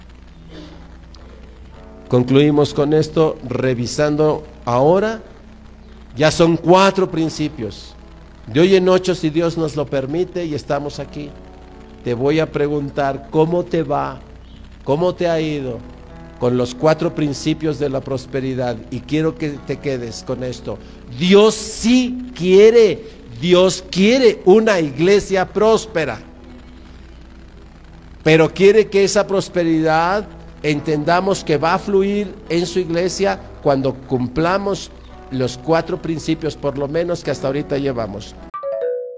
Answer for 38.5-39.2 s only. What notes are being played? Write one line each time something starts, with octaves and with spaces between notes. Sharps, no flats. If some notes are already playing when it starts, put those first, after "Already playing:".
D6
C#5
E5
B4